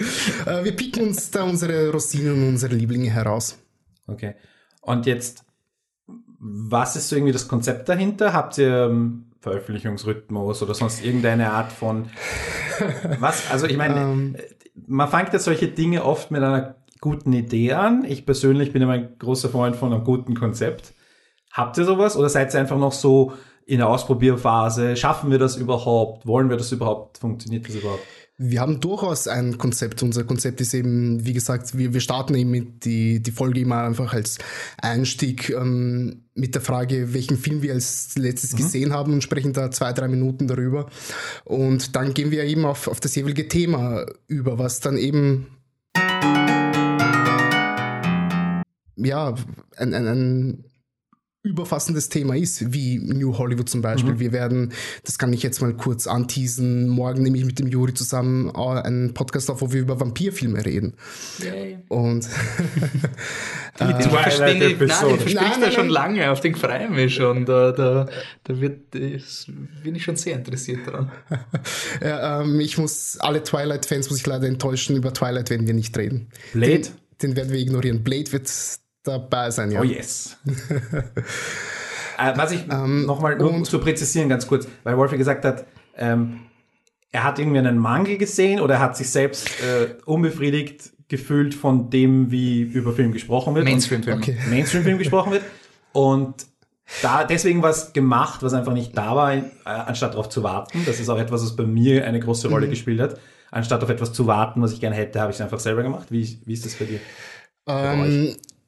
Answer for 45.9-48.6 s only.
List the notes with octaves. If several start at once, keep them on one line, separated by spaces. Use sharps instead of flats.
F#3 A#5
B5
D3 G#5
F#5
A#3 G#5
D3 G#5
B2 F5
D#5
B3 D5
A#5
G#3 F#5
B2
F2
F2